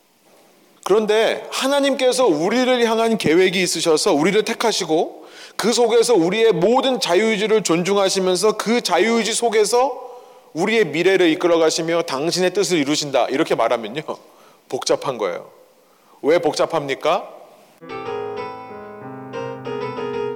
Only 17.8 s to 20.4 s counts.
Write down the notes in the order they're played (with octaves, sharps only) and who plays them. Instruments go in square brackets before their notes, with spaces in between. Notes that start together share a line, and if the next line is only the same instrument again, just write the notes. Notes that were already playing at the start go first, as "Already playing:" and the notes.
Already playing: [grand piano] E3 C4
[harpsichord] G4 A4
[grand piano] A2 [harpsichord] G#4 A#4
[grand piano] A2 [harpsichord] A4 B4
[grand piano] G#3
C3
[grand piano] C3 [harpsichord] A#4 C5
[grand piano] B3 [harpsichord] G#4 A#4
[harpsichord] A4 B4
[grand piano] B3 [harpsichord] G#4 A#4
[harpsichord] G#4 A#4